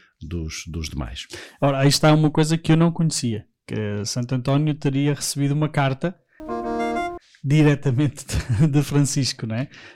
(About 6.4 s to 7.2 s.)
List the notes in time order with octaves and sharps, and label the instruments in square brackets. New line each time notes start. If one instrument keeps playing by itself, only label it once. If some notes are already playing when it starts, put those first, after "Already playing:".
Already playing: [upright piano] D#4
[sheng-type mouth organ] A#3 [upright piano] F4
[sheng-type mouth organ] A#3 [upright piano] D#4
[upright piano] D#4 [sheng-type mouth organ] F5
[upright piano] F4 [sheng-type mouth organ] F5